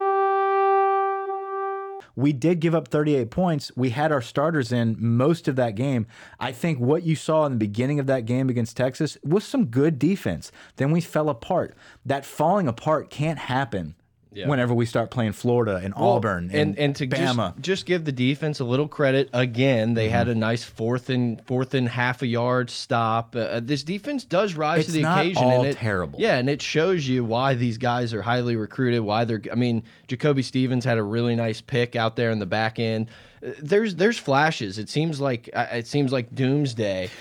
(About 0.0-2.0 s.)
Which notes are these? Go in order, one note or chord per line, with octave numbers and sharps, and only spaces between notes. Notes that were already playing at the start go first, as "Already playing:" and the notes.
Already playing: G4
G4